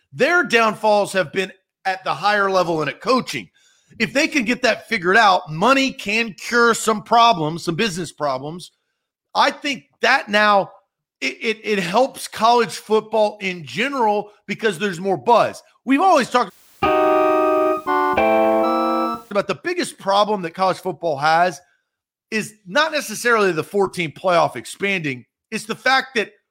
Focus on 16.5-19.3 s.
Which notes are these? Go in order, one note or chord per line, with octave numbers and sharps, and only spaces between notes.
D#4 F#4 G4 D#6
D4 F#4 C6
A3 E4 C5 G5
A#3 E6